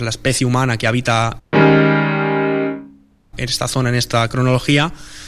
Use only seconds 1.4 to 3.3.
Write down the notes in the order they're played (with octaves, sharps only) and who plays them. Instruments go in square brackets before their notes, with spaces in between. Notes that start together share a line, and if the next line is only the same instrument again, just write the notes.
[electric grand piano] D#3 G3 G#3 C#4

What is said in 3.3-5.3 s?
en esta zona, en esta cronología,